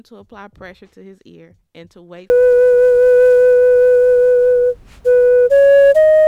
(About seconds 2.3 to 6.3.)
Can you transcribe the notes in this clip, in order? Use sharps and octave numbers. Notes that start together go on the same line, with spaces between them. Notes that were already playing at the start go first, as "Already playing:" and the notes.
Already playing: B4
B4
C#5
D#5